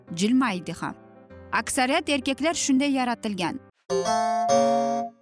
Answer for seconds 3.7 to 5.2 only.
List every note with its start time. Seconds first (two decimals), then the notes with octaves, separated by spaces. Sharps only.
3.90 F3 G4
4.05 A3 A4 F5
4.49 C#3 A#3